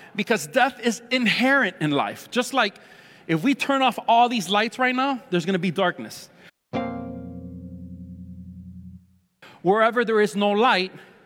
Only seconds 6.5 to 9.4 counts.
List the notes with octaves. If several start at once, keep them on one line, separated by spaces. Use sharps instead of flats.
B1 F2 A#3 C4 F5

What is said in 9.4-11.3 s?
Wherever there is no light,